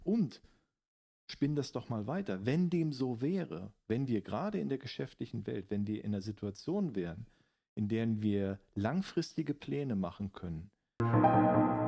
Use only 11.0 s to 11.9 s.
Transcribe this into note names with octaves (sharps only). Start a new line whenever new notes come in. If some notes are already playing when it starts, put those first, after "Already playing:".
Already playing: A#2
B1
D#5 G5
B1
B1